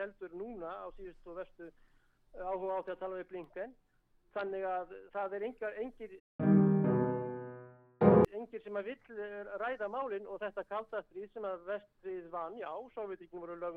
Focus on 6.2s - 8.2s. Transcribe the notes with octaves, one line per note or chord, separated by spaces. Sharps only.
D#3 G3
B2
A1 F2 B2 G#3 B3 A#4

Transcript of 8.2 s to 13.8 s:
engir sem að vill eh, ræða málinn og þetta kaldastrið sem að vestrið vann, já, Sovjetíkinn voru lög